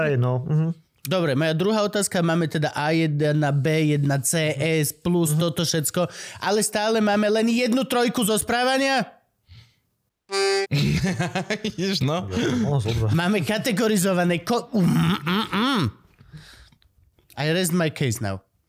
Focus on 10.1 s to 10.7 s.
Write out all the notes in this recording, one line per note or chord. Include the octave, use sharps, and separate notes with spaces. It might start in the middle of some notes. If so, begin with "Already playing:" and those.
G3